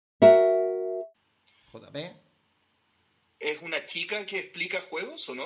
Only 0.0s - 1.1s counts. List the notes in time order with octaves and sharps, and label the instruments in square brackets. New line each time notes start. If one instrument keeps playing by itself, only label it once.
[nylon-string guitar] F#4 A#4 E5